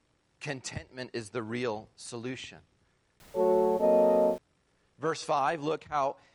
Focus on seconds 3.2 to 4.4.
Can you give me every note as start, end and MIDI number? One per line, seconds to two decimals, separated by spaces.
3.35 3.76 54
3.35 3.76 57
3.35 3.76 66
3.35 3.76 69
3.35 3.76 73
3.79 4.31 54
3.79 4.31 58
3.79 4.31 60
3.79 4.31 69
3.79 4.31 75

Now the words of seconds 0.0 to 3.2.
contentment is the real solution.